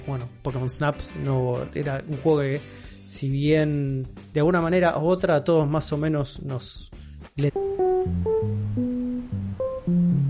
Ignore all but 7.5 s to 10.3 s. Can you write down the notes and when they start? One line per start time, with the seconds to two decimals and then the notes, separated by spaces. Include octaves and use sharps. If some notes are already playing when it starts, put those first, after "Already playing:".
7.56 G4
7.79 F#4
8.06 F2
8.26 A4
8.42 G#2
8.77 B3
9.32 G2
9.60 C5
9.87 F3
10.12 C#3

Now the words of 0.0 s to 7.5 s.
bueno, Pokémon Snaps no era un juego que, si bien de alguna manera u otra a todos más o menos nos le